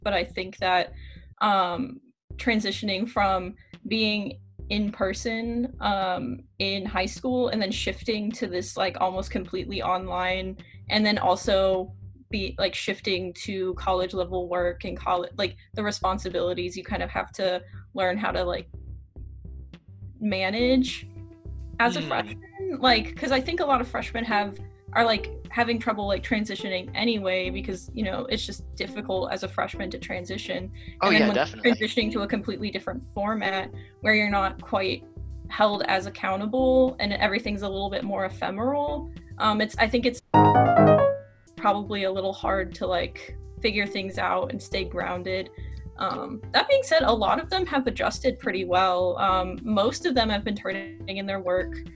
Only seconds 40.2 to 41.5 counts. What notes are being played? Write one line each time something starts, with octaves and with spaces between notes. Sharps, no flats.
G#2 D#3 G#3 A#5
A#5
A1 F#5
F5
G#2 D#3 G#3 E5
D#5
C#5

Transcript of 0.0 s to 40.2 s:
But I think that um, transitioning from being in person um, in high school and then shifting to this like almost completely online and then also be like shifting to college level work and college like the responsibilities you kind of have to learn how to like manage as a mm. freshman like because i think a lot of freshmen have are like having trouble like transitioning anyway because you know it's just difficult as a freshman to transition oh, and then yeah, when definitely. transitioning to a completely different format where you're not quite held as accountable and everything's a little bit more ephemeral um it's i think it's